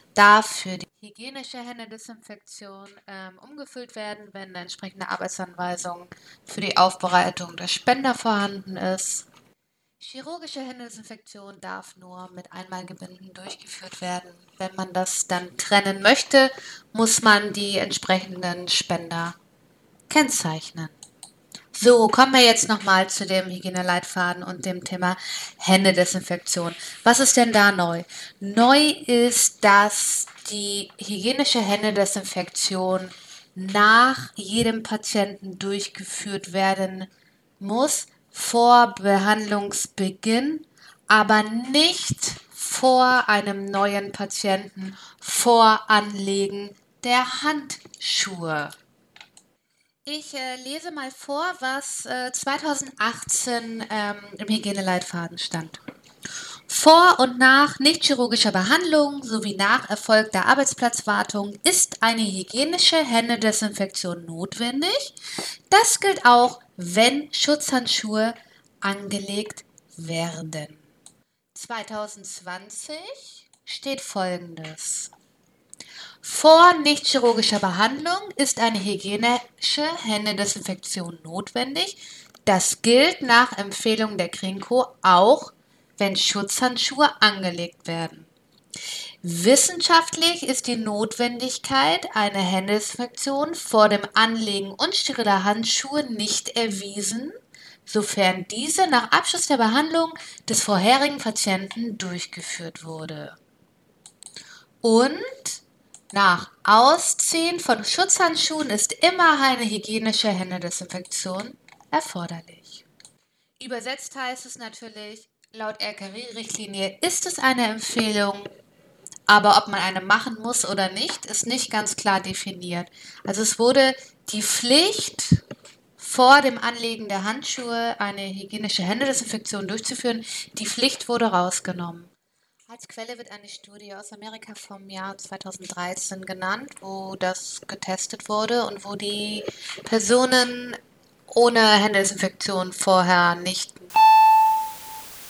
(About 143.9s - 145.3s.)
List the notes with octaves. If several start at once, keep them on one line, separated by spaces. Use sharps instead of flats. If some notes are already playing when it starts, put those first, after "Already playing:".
A5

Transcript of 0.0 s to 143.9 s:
darf für die hygienische Händedesinfektion ähm, umgefüllt werden, wenn eine entsprechende Arbeitsanweisung für die Aufbereitung der Spender vorhanden ist. Chirurgische Händedesinfektion darf nur mit Einmalgebinden durchgeführt werden. Wenn man das dann trennen möchte, muss man die entsprechenden Spender kennzeichnen. So, kommen wir jetzt nochmal zu dem Hygieneleitfaden und dem Thema Händedesinfektion. Was ist denn da neu? Neu ist, dass die hygienische Händedesinfektion nach jedem Patienten durchgeführt werden muss, vor Behandlungsbeginn, aber nicht vor einem neuen Patienten, vor Anlegen der Handschuhe. Ich äh, lese mal vor, was äh, 2018 ähm, im Hygieneleitfaden stand. Vor und nach nichtchirurgischer Behandlung sowie nach erfolgter Arbeitsplatzwartung ist eine hygienische Händedesinfektion notwendig. Das gilt auch, wenn Schutzhandschuhe angelegt werden. 2020 steht folgendes. Vor nichtchirurgischer Behandlung ist eine hygienische Händedesinfektion notwendig. Das gilt nach Empfehlung der Krinko auch, wenn Schutzhandschuhe angelegt werden. Wissenschaftlich ist die Notwendigkeit einer Händedesinfektion vor dem Anlegen unsteriler Handschuhe nicht erwiesen, sofern diese nach Abschluss der Behandlung des vorherigen Patienten durchgeführt wurde. Und nach Ausziehen von Schutzhandschuhen ist immer eine hygienische Händedesinfektion erforderlich. Übersetzt heißt es natürlich, laut RKI-Richtlinie ist es eine Empfehlung, aber ob man eine machen muss oder nicht, ist nicht ganz klar definiert. Also es wurde die Pflicht, vor dem Anlegen der Handschuhe eine hygienische Händedesinfektion durchzuführen, die Pflicht wurde rausgenommen. Als Quelle wird eine Studie aus Amerika vom Jahr 2013 genannt, wo das getestet wurde und wo die Personen ohne Händedesinfektion vorher nicht